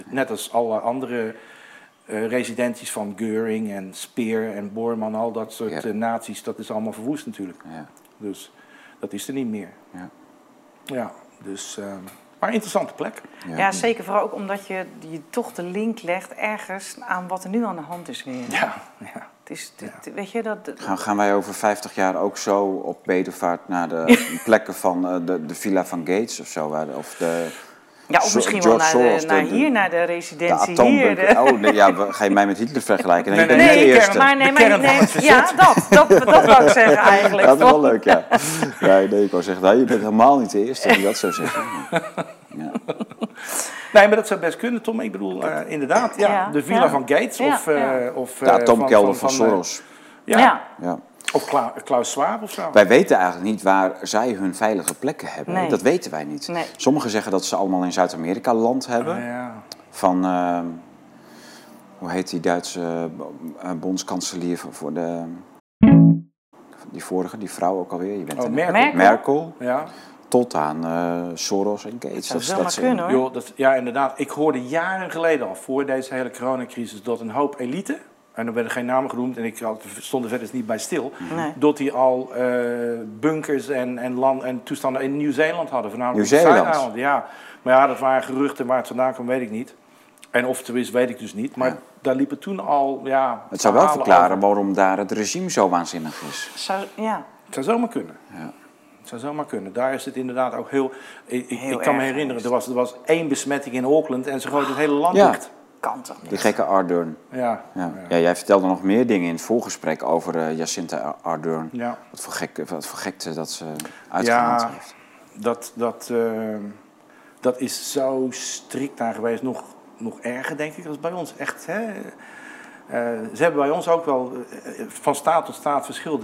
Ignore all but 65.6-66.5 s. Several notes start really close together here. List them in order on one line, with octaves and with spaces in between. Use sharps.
A3 C#4 E3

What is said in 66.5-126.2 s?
die vorige, die vrouw ook alweer? Je bent Oh, er- Merkel. Merkel. Merkel, Ja. tot aan eh, Soros en Gates. zou is- zomaar ze- kunnen, hoor. Joh, dat, ja, inderdaad. Ik hoorde jaren geleden al, voor deze hele coronacrisis, dat een hoop elite, en er werden geen namen genoemd en ik had- stond er verder niet bij stil, Nee. dat die al eh, bunkers en, en, land, en toestanden in Nieuw-Zeeland hadden. Voornamelijk Nieuw-Zeeland? Ja, maar ja, dat waren geruchten waar het vandaan kwam, weet ik niet. En of het er is, weet ik dus niet. Maar Ja. daar liepen toen al, ja... Het zou wel verklaren over. waarom daar het regime zo waanzinnig is. Zou, ja. Het zou zomaar kunnen. Ja. Het zou zomaar kunnen. Daar is het inderdaad ook heel... Ik, ik- Heel ik kan me herinneren, er was, er was één besmetting in Auckland en ze gooiden het hele land Ja. Kan toch niet? Die gekke Ardern. Ja. Ja. Ja. Ja, jij vertelde nog meer dingen in het voorgesprek over eh, Jacinta Ardern. Ja. Wat voor, gek, wat voor gekte dat ze uitgehaald Ja. heeft. Dat, dat, eh, dat is zo strikt daar geweest. Nog, nog erger, denk ik, als bij ons. Echt, hè. Eh, ze hebben bij ons ook wel van staat tot staat verschillend.